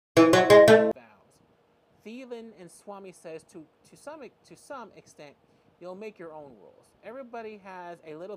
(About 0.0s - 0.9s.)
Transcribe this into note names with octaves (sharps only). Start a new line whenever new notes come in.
E3
F#3
G#3
A3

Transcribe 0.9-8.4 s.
vows. Thielen and Swami says to, to, some, to some extent, you'll make your own rules. Everybody has a little